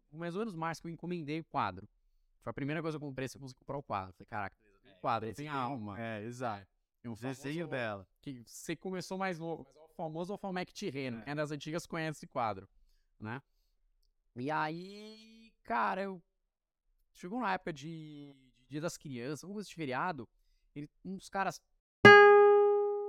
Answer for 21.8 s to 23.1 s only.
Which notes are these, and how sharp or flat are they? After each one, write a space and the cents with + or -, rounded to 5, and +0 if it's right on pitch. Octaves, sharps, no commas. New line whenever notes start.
G#4 -20